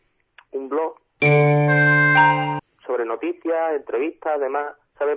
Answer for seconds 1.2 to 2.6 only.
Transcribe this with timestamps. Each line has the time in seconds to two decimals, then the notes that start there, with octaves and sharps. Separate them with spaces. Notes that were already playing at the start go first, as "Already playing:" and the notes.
1.22 D3 C#7 D7
1.69 C5
2.15 G5 A#5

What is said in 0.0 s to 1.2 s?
un blog